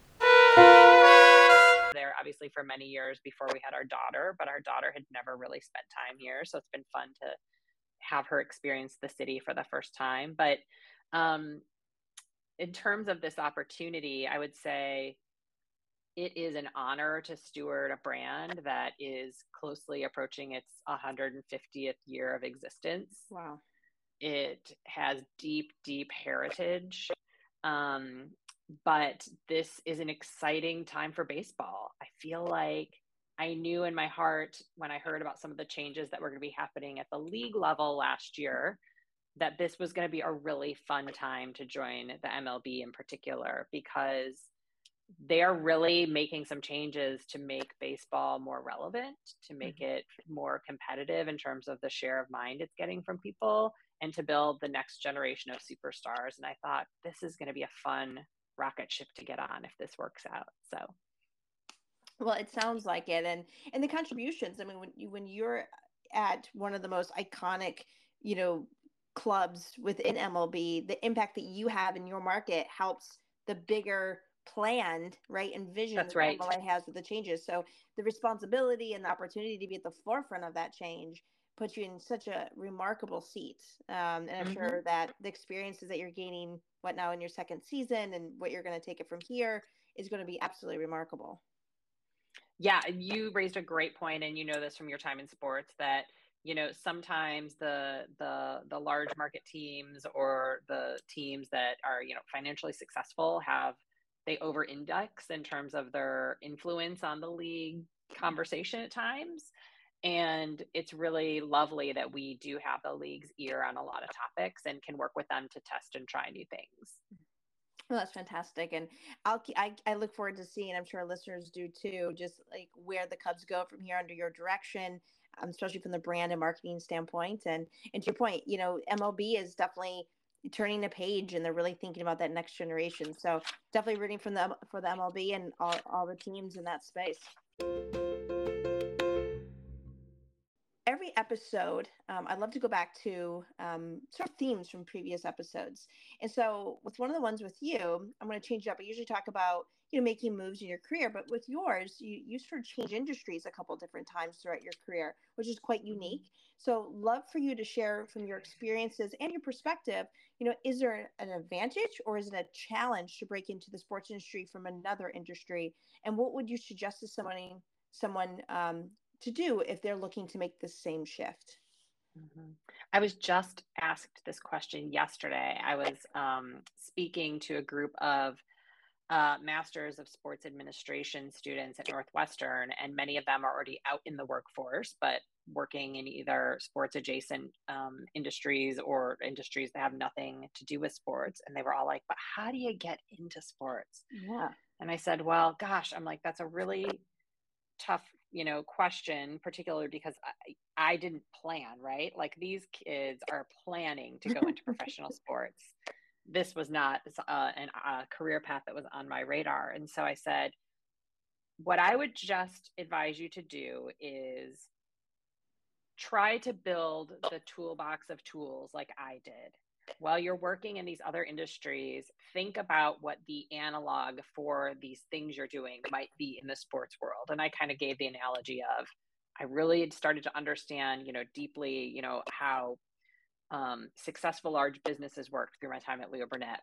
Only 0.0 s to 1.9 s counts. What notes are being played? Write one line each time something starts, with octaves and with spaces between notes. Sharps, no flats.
A#4 B4
F4 B4
C#5
F5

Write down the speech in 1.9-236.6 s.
there obviously for many years before we had our daughter, but our daughter had never really spent time here, so it's been fun to have her experience the city for the first time. But um in terms of this opportunity, I would say it is an honor to steward a brand that is closely approaching its 150th year of existence. Wow. It has deep, deep heritage. Um, but this is an exciting time for baseball. I feel like I knew in my heart when I heard about some of the changes that were going to be happening at the league level last year that this was going to be a really fun time to join the MLB in particular because they're really making some changes to make baseball more relevant, to make mm-hmm. it more competitive in terms of the share of mind it's getting from people, and to build the next generation of superstars. And I thought this is going to be a fun rocket ship to get on if this works out. So, well, it sounds like it, and and the contributions. I mean, when you when you're at one of the most iconic, you know, clubs within MLB, the impact that you have in your market helps the bigger planned, right, and vision That's right. Has with the changes. So the responsibility and the opportunity to be at the forefront of that change puts you in such a remarkable seat. Um, and I'm mm-hmm. sure that the experiences that you're gaining, what now in your second season, and what you're going to take it from here is going to be absolutely remarkable. Yeah, And you raised a great point, and you know this from your time in sports that you know sometimes the the the large market teams or the teams that are you know financially successful have they over index in terms of their influence on the league conversation at times. And it's really lovely that we do have the league's ear on a lot of topics and can work with them to test and try new things. Well, that's fantastic, and I'll I, I look forward to seeing. I'm sure listeners do too. Just like where the Cubs go from here under your direction, um, especially from the brand and marketing standpoint. And and to your point, you know, MLB is definitely turning a page and they're really thinking about that next generation. So definitely rooting for the for the MLB and all, all the teams in that space. Every episode, um, I'd love to go back to um, sort of themes from previous episodes. And so, with one of the ones with you, I'm going to change it up. I usually talk about you know making moves in your career but with yours you you sort of change industries a couple different times throughout your career which is quite mm-hmm. unique so love for you to share from your experiences and your perspective you know is there an advantage or is it a challenge to break into the sports industry from another industry and what would you suggest to someone someone um, to do if they're looking to make the same shift Mm-hmm. I was just asked this question yesterday. I was um, speaking to a group of uh, masters of sports administration students at Northwestern, and many of them are already out in the workforce, but working in either sports adjacent um, industries or industries that have nothing to do with sports. And they were all like, "But how do you get into sports?" Yeah. And I said, "Well, gosh, I'm like, that's a really tough, you know, question, particularly because I, I didn't plan, right? Like these kids are planning to go into professional sports." this was not uh, an, a career path that was on my radar. And so I said, what I would just advise you to do is try to build the toolbox of tools like I did. While you're working in these other industries, think about what the analog for these things you're doing might be in the sports world. And I kind of gave the analogy of I really started to understand, you know, deeply, you know, how um, successful large businesses worked through my time at Leo Burnett.